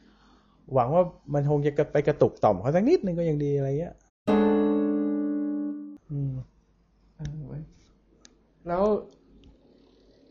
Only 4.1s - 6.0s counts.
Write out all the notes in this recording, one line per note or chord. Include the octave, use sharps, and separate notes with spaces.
G#3 C#4 D4 A4 C5 F#5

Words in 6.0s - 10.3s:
อืมแล้ว